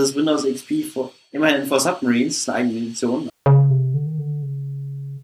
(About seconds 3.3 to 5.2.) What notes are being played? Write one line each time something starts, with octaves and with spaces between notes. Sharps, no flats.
C#3
C3
D3
D#3
D3
C#3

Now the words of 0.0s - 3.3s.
ist Windows XP for, immerhin for Submarines, das ist eine eigene Edition,